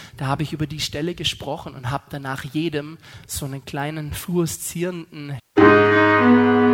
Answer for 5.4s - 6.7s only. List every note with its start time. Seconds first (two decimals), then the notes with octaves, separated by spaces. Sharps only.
5.57 G#2 G#3 D#4
5.89 D#4
6.21 B3